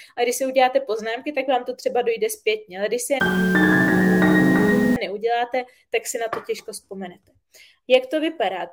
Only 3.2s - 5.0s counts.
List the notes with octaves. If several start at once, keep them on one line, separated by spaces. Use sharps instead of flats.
F#3 G6
A3
D#3 A6
G#6
C3 A6
F#3 A#6
A3
D#3 A#6
C3
G#3 A#6
B3